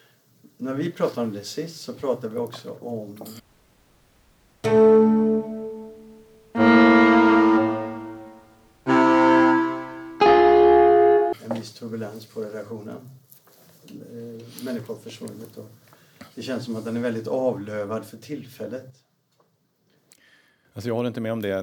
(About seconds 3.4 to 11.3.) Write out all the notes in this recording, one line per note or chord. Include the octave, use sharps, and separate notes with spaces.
D2 A3
A2 A#3
C3 E4
F4 G#4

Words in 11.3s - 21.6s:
en viss turbulens på redaktionen. Eh, Människor har försvunnit och det känns som att den är väldigt avlövad för tillfället. Alltså jag håller inte med om det.